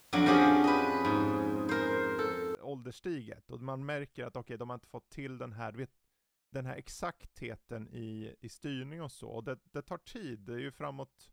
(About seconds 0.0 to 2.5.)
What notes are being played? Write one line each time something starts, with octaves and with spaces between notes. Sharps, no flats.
F2 F#3 D4
F3 C#4 D4 G4 G#4
B4 D#5
G#2
A#4 C5
A4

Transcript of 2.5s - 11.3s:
ålderstiget och man märker att okej, okay, de har inte fått till den här, vet, den här exaktheten i, i styrning och så. Och det, det tar tid, det är ju framåt,